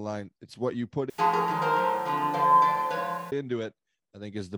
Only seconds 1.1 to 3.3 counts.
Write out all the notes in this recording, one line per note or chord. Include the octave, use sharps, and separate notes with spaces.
A2 F3 F#4 G#4
G#4 A#4
G#2 D#3 F#3
A#4 C5
A2 F#3
F2 D3 F3
F#2 D3 F3 C5 D5
A2 F#3 C5 D5
G#2 F3 B4 C#5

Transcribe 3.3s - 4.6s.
into it I think is the